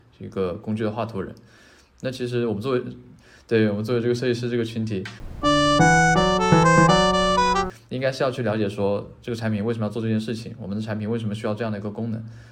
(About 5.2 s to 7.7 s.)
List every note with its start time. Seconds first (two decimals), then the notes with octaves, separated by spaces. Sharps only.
5.43 D3 D5
5.79 E3 F#5
6.15 F#3 D5
6.39 A4
6.52 E3
6.64 C5
6.78 E3
6.88 F#3 D5
7.12 D5
7.37 B4
7.55 G4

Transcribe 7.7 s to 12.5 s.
应该是要去了解说这个产品为什么要做这件事情，我们的产品为什么需要这样的一个功能。